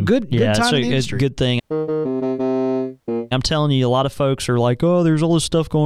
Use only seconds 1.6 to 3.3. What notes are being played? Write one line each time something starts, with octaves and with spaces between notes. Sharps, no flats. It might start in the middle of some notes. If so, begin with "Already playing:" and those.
D#3
D#3
C3
C3
C3
A#2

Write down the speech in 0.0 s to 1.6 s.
a good yeah, good time it's a, good thing.